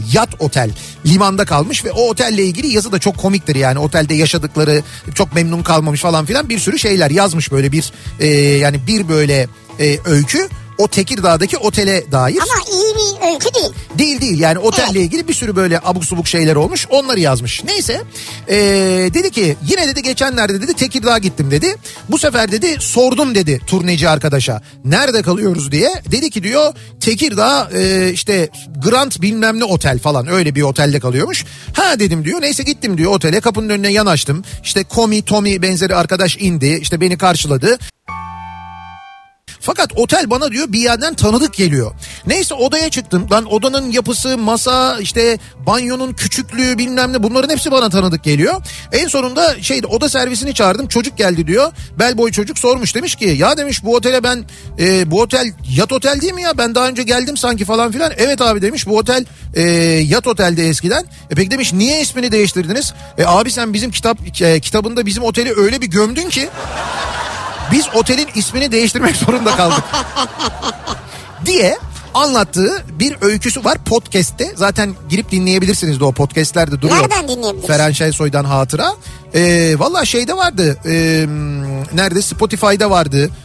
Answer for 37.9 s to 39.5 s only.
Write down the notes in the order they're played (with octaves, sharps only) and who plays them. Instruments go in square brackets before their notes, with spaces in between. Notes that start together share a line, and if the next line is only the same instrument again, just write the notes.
[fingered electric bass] F2 [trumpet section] F#5 G5 [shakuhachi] A5 [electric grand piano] C#6 D6 C#7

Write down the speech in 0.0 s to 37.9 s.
Yat Otel. Limanda kalmış ve o otelle ilgili yazı da çok komiktir yani. Otelde yaşadıkları çok memnun kalmamış falan filan bir sürü şeyler yazmış böyle bir e, yani bir böyle e, öykü. O Tekirdağ'daki otele dair. Ama iyi bir öykü değil. Değil değil yani otelle Evet. ilgili bir sürü böyle abuk subuk şeyler olmuş onları yazmış. Neyse ee, dedi ki yine dedi geçenlerde dedi Tekirdağ'a gittim dedi. Bu sefer dedi sordum dedi turneci arkadaşa nerede kalıyoruz diye. Dedi ki diyor Tekirdağ e, işte Grand bilmem ne otel falan öyle bir otelde kalıyormuş. Ha dedim diyor neyse gittim diyor otele kapının önüne yanaştım. İşte Komi Tommy benzeri arkadaş indi işte beni karşıladı.